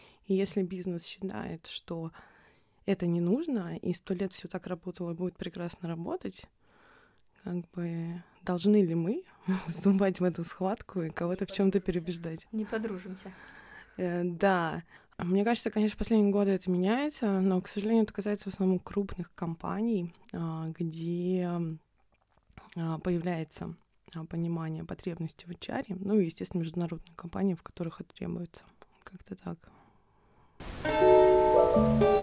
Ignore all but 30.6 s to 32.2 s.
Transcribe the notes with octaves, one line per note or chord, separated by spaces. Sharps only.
D#4 A4
F#4
B4 D5 E5
C#2 A3 D5
G4 G#4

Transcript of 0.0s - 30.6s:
И если бизнес считает, что это не нужно, и сто лет все так работало и будет прекрасно работать, как бы должны ли мы вступать в эту схватку и кого-то в чем-то переубеждать? Не подружимся. Э, да. Мне кажется, конечно, в последние годы это меняется, но, к сожалению, это касается в основном крупных компаний, а, где а, появляется а, понимание потребностей в HR, ну и, естественно, международные компании, в которых это требуется. Как-то так.